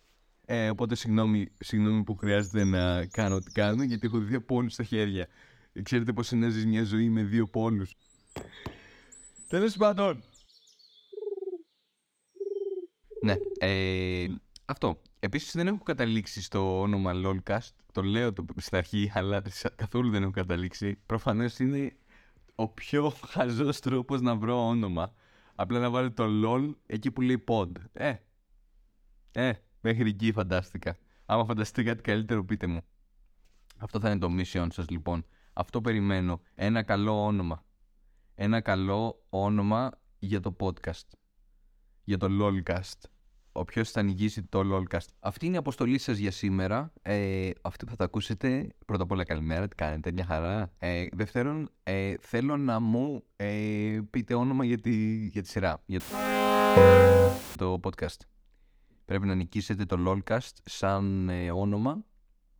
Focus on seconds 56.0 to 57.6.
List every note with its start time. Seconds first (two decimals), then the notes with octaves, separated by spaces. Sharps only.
56.12 G#3 C4
56.76 F#2 B4